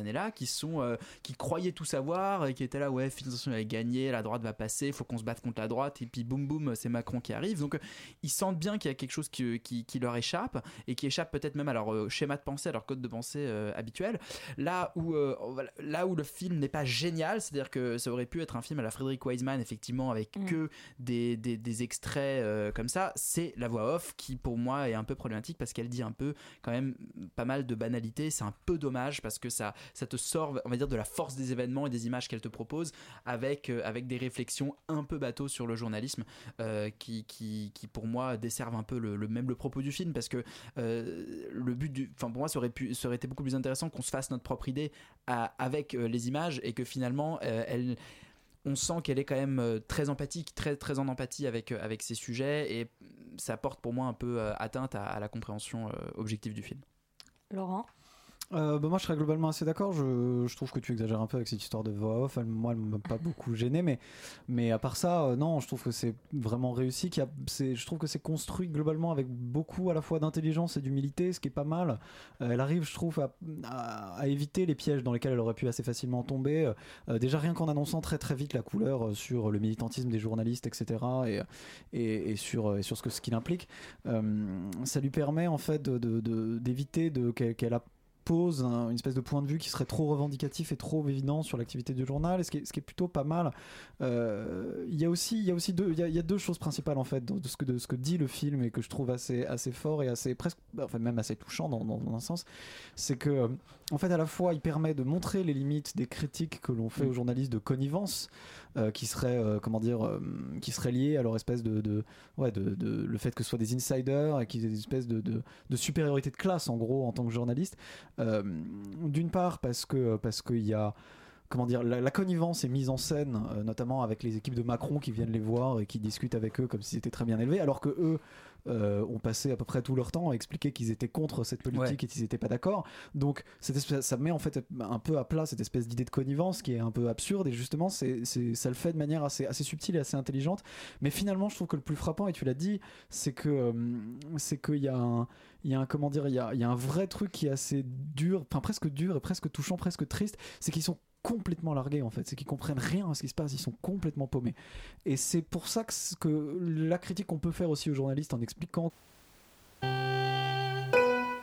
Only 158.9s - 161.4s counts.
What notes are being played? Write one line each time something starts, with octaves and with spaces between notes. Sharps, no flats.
C3 G4
B3 B4 D#7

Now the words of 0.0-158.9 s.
année-là, qui sont, euh, qui croyaient tout savoir, et qui étaient là, ouais, finalement, elle a gagné, la droite va passer, il faut qu'on se batte contre la droite, et puis boum boum, c'est Macron qui arrive. Donc ils sentent bien qu'il y a quelque chose qui, qui, qui leur échappe, et qui échappe peut-être même à leur euh, schéma de pensée, à leur code de pensée euh, habituel. Là où, voilà, là où le film n'est pas génial, c'est-à-dire que ça aurait pu être un film à la Frédéric Wiseman, effectivement, avec Mm. que des, des, des extraits euh, comme ça, c'est la voix off qui pour moi est un peu problématique parce qu'elle dit un peu quand même pas mal de banalités. C'est un peu dommage parce que ça, ça te sort, on va dire, de la force des événements et des images qu'elle te propose avec, euh, avec des réflexions un peu bateau sur le journalisme euh, qui, qui, qui pour moi desservent un peu le, le- même le propos du film parce que le but du, enfin pour moi ça aurait pu, ça aurait été beaucoup plus intéressant qu'on se fasse notre propre idée à- avec euh, les images et que finalement euh, on sent qu'elle est quand même euh, très empathique, très, en empathie avec, avec ces sujets, et ça porte pour moi un peu atteinte à, à la compréhension objective du film. Laurent? Euh, bah, moi, je serais globalement assez d'accord. Je, je trouve que tu exagères un peu avec cette histoire de voix off. Elle, moi, elle m'a pas beaucoup gêné, mais, mais à part ça, euh, non, je trouve que c'est vraiment réussi. qu'il je trouve que c'est construit globalement avec beaucoup à la fois d'intelligence et d'humilité, ce qui est pas mal. Euh, elle arrive, je trouve, à, à- éviter les pièges dans lesquels elle aurait pu assez facilement tomber. Euh, déjà, rien qu'en annonçant très très vite la couleur sur le militantisme des journalistes, etc., et, et, sur, sur ce que ce qu'il implique, ça lui permet en fait d'éviter de, qu'elle qu'elle a pose un- une espèce de point de vue qui serait trop revendicatif et trop évident sur l'activité du journal, et ce qui est, ce qui est plutôt pas mal. Euh, Il y a aussi, il y a aussi deux, il y a, il y a deux choses principales en fait de, ce que de ce que dit le film et que je trouve assez assez fort et assez presque, enfin même assez touchant dans, dans- dans un sens, c'est que euh, en fait à la fois il permet de montrer les limites des critiques que l'on fait aux journalistes de connivence, euh, qui seraient euh, comment dire, qui seraient liées à leur espèce de, de ouais de, de- le fait que ce soit des insiders et qu'ils aient des espèces de, de, de supériorité de classe en gros en tant que journaliste. Euh, D'une part parce que parce qu'il y a comment dire, la, la connivence est mise en scène, euh, notamment avec les équipes de Macron qui viennent les voir et qui discutent avec eux comme s'ils étaient très bien élevés, alors que eux euh, ont passé à peu près tout leur temps à expliquer qu'ils étaient contre cette politique et qu'ils n'étaient pas d'accord. Donc cette espèce, ça met en fait un peu à plat cette espèce d'idée de connivence qui est un peu absurde et justement c'est, ça le fait de manière assez, assez subtile et assez intelligente. Mais finalement, je trouve que le plus frappant, et tu l'as dit, c'est que euh, c'est qu'il y a un, il y a un comment dire, il y a, il y a un vrai truc qui est assez dur, enfin presque dur et presque touchant, presque triste, c'est qu'ils sont complètement largués en fait, c'est qu'ils comprennent rien à ce qui se passe, ils sont complètement paumés. Et c'est pour ça que, la critique qu'on peut faire aussi aux journalistes en expliquant